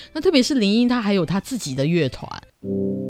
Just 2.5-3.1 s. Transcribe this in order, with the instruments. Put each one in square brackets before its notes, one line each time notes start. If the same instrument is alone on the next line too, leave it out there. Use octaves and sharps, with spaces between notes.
[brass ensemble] G2 [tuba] C3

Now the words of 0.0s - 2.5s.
那特别是林英，他还有他自己的乐团